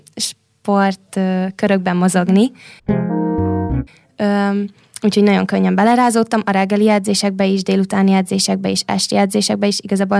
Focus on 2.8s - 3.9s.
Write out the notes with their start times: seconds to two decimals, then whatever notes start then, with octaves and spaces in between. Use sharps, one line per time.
2.89 C3 F3 F#3 G#3
3.09 A#3 D#4
3.38 F#2
3.69 C2 B2 C#4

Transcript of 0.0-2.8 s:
sport ö, körökben mozogni.